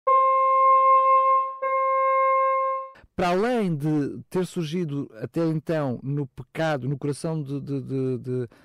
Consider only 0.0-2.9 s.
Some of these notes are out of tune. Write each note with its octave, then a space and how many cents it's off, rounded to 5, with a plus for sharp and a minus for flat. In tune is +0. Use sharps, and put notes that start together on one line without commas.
C5 +25
C5 +30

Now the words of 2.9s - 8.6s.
para além de ter surgido até então no pecado, no coração de, de, de,